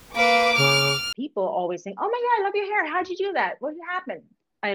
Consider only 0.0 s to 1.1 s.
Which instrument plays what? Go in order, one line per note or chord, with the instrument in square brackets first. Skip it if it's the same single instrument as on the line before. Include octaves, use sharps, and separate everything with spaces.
[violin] A#3 B4 [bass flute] F5 [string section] D6
[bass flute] C#3 [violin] F6